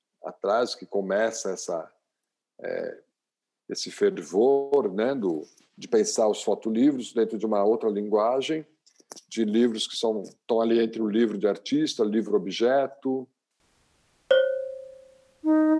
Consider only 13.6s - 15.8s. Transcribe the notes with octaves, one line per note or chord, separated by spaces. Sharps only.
C5 C#5
D#4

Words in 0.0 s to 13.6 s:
atrás que começa essa é, esse fervor né, do, de pensar os fotolivros dentro de uma outra linguagem, de livros que são, estão ali entre o livro de artista, livro-objeto.